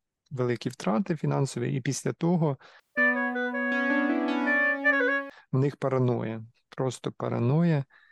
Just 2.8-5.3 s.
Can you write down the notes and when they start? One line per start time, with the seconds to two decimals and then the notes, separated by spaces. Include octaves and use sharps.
2.97 B3 D5
3.15 C#5
3.35 B4
3.54 C#5
3.72 C#4
3.90 D4
4.09 E4
4.28 C#4
4.46 C#4 D5
4.84 D5
4.92 C#5
5.00 B4
5.08 C#5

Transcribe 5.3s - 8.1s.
в них параноя, просто параноя